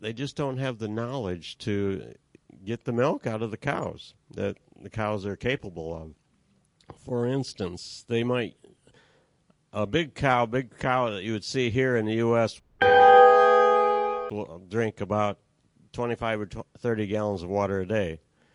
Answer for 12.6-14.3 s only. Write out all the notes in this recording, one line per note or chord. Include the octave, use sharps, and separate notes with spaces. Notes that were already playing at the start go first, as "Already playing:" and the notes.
A3 G#4 B4 G5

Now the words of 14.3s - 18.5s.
will drink about 25 or 30 gallons of water a day.